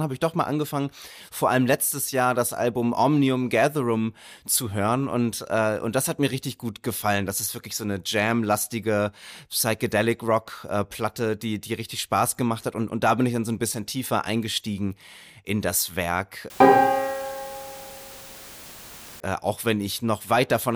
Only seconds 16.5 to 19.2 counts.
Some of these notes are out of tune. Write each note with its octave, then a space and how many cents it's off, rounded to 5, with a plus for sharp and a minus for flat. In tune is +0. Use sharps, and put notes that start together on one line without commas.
C#4 -45 G#4 -25 G5 +0